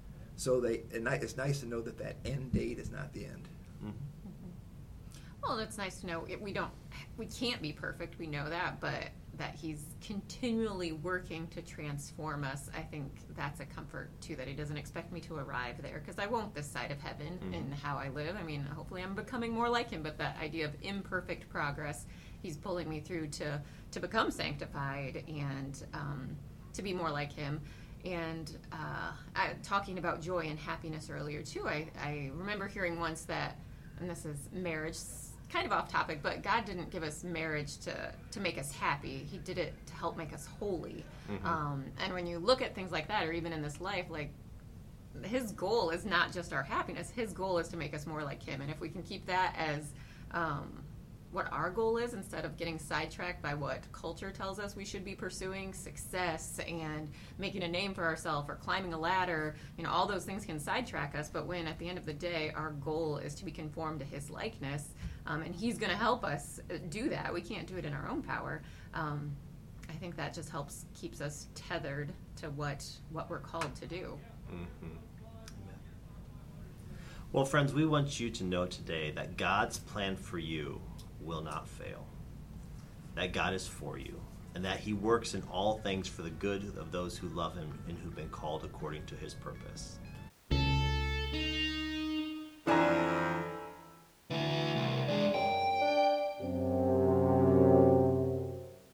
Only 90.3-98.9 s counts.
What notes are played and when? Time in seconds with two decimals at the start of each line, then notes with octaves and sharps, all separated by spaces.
90.51 C#2 A4
91.33 D#4
92.67 F2 E3 D4 E4 G#5 A#5
94.30 D3 E3 A3
94.76 C2
95.08 E2 G#3 D4
95.34 F#2 G5
95.81 D4
96.41 F#2 C3